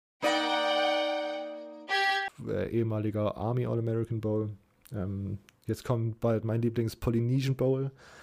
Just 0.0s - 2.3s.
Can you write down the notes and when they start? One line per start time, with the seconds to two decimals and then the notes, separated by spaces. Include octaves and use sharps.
0.22 A#3 D#4 D5 F#5 G5
1.89 G4 G#6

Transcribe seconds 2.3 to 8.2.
äh, ehemaliger Army All-American Bowl. Ähm, jetzt kommt bald mein Lieblings-Polynesian Bowl.